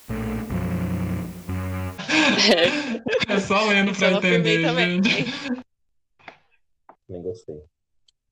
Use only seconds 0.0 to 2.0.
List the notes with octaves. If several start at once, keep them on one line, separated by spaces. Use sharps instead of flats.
A#1 A2
B1 F#2 F3
F#2